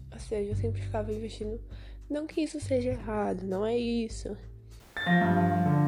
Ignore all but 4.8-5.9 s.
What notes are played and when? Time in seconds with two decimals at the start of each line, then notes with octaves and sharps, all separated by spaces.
4.97 A6
5.06 F3 A#6
5.21 G2
5.36 F3
5.51 F3
5.66 D3